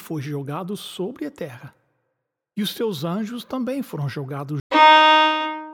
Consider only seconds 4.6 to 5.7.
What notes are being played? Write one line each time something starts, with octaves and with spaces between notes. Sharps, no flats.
D#4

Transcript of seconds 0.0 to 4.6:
foi jogado sobre a terra, e os seus anjos também foram jogados